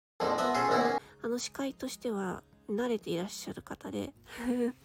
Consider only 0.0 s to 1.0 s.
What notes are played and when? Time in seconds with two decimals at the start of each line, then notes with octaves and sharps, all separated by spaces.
0.20 A#1 F2 D3 F3 D#4
0.38 F3 B3 D#5 E5 B5
0.55 C#4 F4 G#4 A4 C5
0.68 A#1 D#2 A#2 B3 D#4 E4
0.81 A#3 C#4